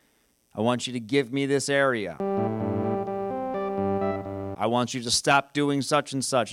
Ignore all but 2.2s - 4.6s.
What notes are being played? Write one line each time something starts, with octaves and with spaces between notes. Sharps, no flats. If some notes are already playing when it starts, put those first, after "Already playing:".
Already playing: G3
A2
G2
G3
G3
C4
G3 D5
G2
G2 E5
G2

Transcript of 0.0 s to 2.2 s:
I want you to give me this area.